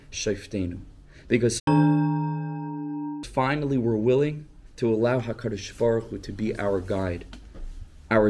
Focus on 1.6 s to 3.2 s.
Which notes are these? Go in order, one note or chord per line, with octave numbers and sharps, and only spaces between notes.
D#3 D4 A#5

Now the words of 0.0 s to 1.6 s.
shaiftenu. Because